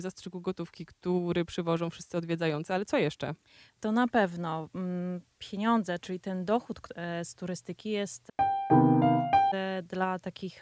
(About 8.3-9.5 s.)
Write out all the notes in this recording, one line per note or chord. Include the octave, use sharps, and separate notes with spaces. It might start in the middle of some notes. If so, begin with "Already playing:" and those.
G5
C3 D#3 B3 G5
F5
G5